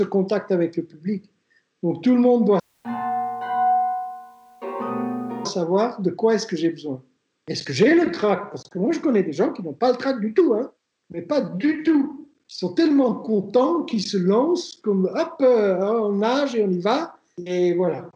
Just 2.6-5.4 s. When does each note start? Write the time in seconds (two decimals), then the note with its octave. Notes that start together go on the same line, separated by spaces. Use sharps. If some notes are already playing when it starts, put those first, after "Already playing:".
2.85 A#2 F#5 A5 C6
3.41 F#5 B5 C6 G6
4.62 F4 G4 A#4 C5 C#5
4.79 B2 A3 A4 D#6
5.29 F4 A#4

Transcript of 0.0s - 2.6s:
contact avec le public. Donc tout le monde doit